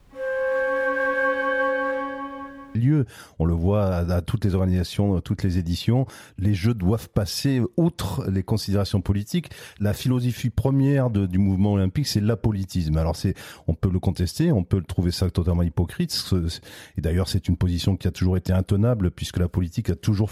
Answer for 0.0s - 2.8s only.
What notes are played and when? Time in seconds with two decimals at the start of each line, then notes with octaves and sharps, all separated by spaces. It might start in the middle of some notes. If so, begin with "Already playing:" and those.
0.15 C#4 C5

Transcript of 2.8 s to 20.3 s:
lieu. On le voit à, toutes les organisations, toutes les éditions. Les jeux doivent passer outre les considérations politiques. La philosophie première du mouvement olympique, c'est l'apolitisme. Alors c'est, on peut le contester, on peut le trouver ça totalement hypocrite. Et d'ailleurs, c'est une position qui a toujours été intenable puisque la politique a toujours